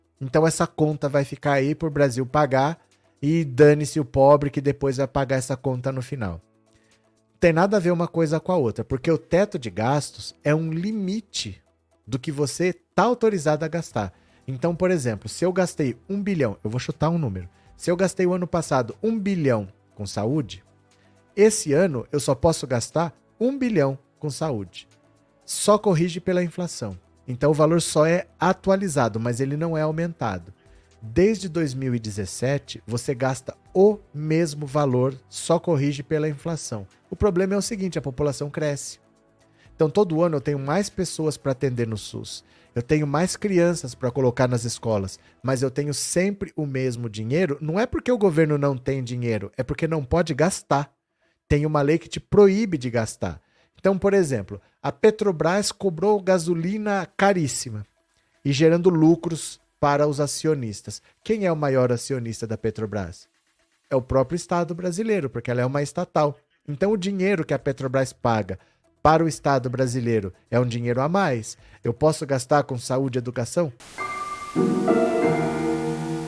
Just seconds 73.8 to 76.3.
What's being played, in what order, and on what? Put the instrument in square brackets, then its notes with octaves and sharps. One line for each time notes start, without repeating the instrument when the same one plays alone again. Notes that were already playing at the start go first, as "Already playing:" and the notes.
[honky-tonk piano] D6 C7
D#3 E3 F#3 G#3 A#3 B3
A#3 E4 F4 A4 A#4 E5
D#2 E3 A#4 C7